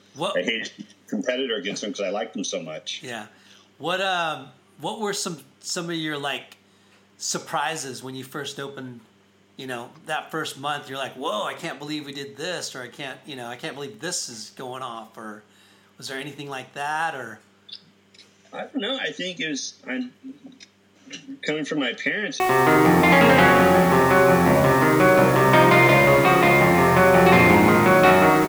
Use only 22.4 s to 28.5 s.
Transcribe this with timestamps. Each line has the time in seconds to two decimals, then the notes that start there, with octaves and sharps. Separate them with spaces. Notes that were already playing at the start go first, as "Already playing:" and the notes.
Already playing: F#4
22.49 C3
22.67 D#3
22.85 F2
23.03 F2 F4
23.12 C#4
23.21 C#3 A#3
23.29 C4
23.38 F#3 C#4
23.57 F2
23.75 F2
23.92 C3
24.11 F#3
24.28 F2
24.46 C#2
24.64 C3
24.82 D#3
25.00 F#3
25.18 C2
25.36 C3
25.53 F3 D#4
25.71 C2 F4
25.89 C#2 F4
26.07 C#3
26.25 F3 F#4
26.43 C#2 F4
26.61 F2
26.78 C3
26.96 F#3
27.14 F2
27.26 F#4
27.32 A#1 F4
27.50 G#2
27.68 D#3
27.86 F#3
28.03 F#2 F#4
28.22 D#3